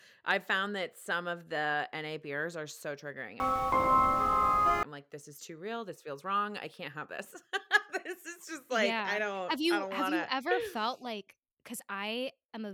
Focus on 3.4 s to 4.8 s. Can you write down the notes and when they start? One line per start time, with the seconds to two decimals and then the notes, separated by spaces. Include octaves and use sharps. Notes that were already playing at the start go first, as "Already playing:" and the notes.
Already playing: C4 C#6
3.72 C4 C6
4.19 G#4
4.65 F4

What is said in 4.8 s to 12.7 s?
I'm like, this is too real. This feels wrong. I can't have this. this is just like Yeah. I don't Have you I don't have you ever felt like cuz I am a